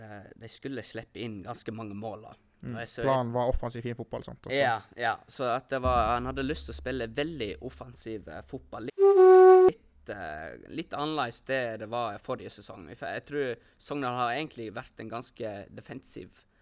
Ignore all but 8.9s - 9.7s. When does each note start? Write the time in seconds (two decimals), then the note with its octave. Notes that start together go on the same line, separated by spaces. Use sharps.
8.99 G4
9.15 F#4